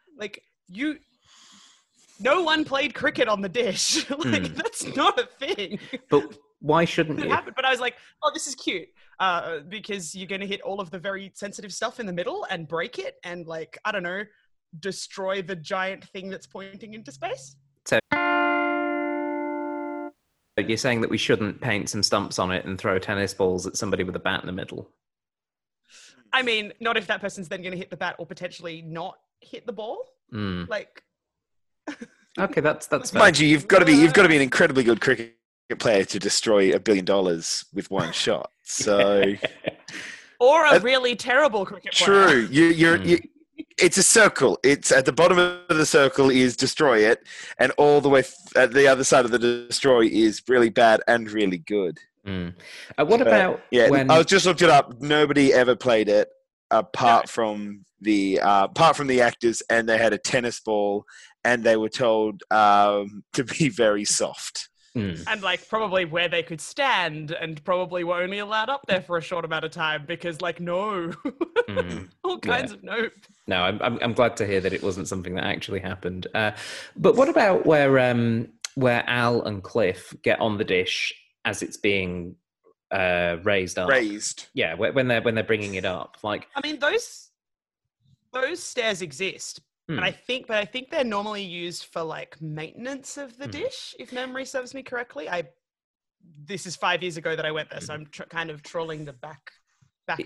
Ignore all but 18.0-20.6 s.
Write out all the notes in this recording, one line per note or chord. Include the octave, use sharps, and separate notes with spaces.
D4 F4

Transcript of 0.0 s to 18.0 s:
like you no one played cricket on the dish like Hmm. that's not a thing But why shouldn't it you? happened but i was like oh this is cute uh because you're gonna hit all of the very sensitive stuff in the middle and break it and like i don't know destroy the giant thing that's pointing into space So